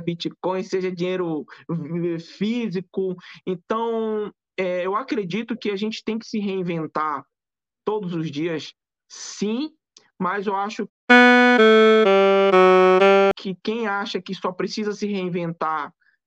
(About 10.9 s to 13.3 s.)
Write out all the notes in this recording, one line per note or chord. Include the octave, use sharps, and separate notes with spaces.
B3
A3
G3
F#3
G3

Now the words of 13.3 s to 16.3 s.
que quem acha que só precisa se reinventar